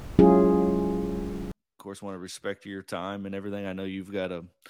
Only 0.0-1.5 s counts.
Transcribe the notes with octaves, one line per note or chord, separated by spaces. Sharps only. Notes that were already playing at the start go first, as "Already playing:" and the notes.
F#3 G#3 C#4 E4 F4 G#4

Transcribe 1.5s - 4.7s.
of course, want to respect your time and everything. I know you've got a,